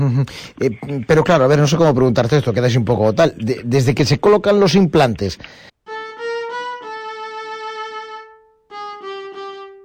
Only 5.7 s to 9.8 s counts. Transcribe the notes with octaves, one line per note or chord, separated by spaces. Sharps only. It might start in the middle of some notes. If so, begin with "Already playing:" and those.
A4
A#4
B4
A4
G#4
G4
G4